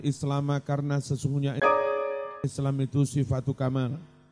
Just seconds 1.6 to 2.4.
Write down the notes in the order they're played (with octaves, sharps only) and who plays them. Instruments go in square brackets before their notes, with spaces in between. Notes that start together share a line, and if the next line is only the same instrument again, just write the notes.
[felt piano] G#4 D5 A#5 [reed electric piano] C#5 [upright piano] D6 D#6 G#6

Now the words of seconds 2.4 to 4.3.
Islam itu sifatu kamal,